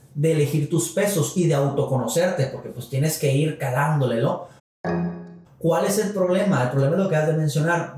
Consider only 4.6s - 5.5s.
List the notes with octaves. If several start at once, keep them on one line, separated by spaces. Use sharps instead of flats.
F2 G#3 D#6